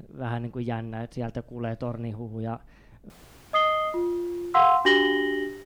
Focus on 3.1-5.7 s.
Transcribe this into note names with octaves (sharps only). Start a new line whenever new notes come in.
D#5 D#6 C7 G7
F4
F5 F#5 C6 E6
D4 F#4 G4 A#6 F#7 G7